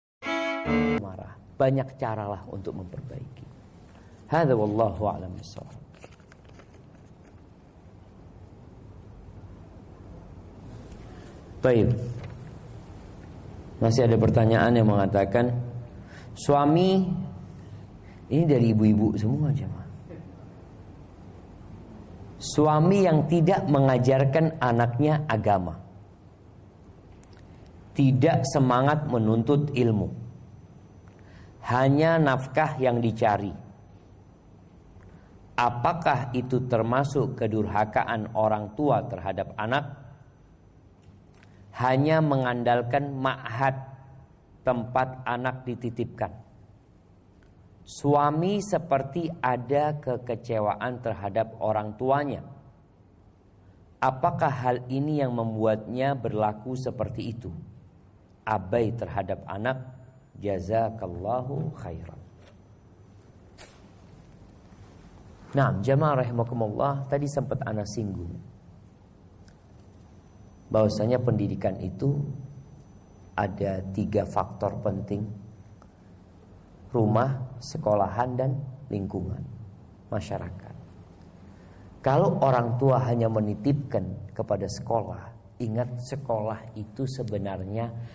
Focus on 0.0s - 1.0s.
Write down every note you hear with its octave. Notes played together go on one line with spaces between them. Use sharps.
C#4 E4
D#2 D3